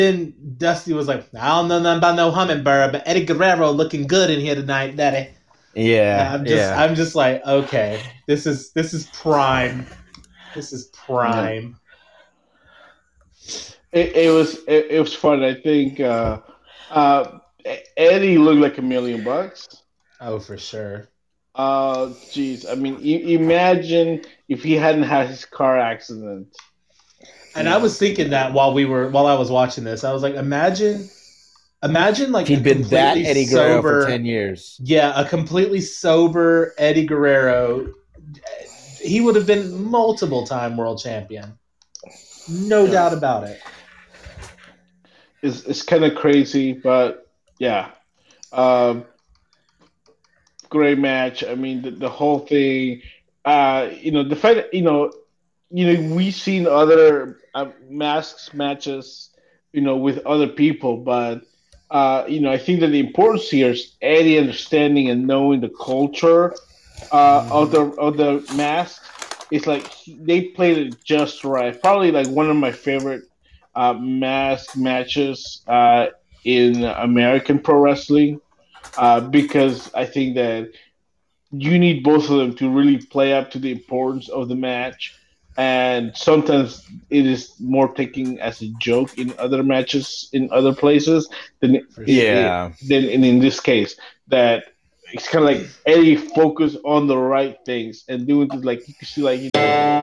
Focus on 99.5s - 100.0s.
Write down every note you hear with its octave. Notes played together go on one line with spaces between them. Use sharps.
D3